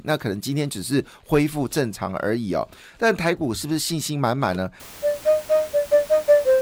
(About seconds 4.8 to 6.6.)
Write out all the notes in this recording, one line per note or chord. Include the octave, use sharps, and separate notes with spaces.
D5
D#5
D#5
D5
D5
D#5
D5
C5